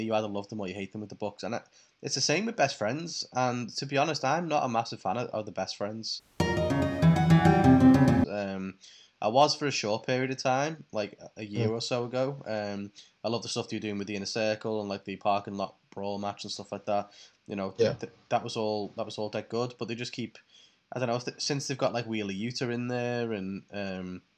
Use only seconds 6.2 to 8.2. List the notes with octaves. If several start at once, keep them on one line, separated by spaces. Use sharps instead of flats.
A#4
D#5
C#3
D#5
E3
F#5
E3
G3
C3
C4
C#3
A#2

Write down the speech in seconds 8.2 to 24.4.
Um, I was for a short period of time, like a year Hmm. or so ago. Um, I love the stuff you're doing with the inner circle and like the parking lot brawl match and stuff like that. You know, Yeah. th- that was all that was all dead good. But they just keep, I don't know, th- since they've got like Wheeler Yuta in there and um,